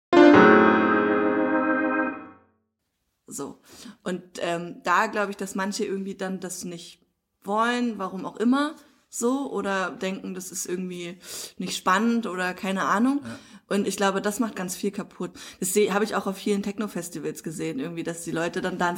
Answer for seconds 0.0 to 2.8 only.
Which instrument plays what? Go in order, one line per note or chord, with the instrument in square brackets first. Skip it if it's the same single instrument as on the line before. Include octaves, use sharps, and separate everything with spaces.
[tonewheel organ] C4 D#4 [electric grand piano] D4 F4
[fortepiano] F#2 A2 F#3 [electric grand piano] G#4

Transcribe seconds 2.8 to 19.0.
So. Und ähm, da glaube ich, dass manche irgendwie dann das nicht wollen, warum auch immer, so, oder denken, das ist irgendwie nicht spannend oder keine Ahnung. Und ich glaube, das macht ganz viel kaputt. Das habe ich auch auf vielen Techno-Festivals gesehen, irgendwie, dass die Leute dann da ein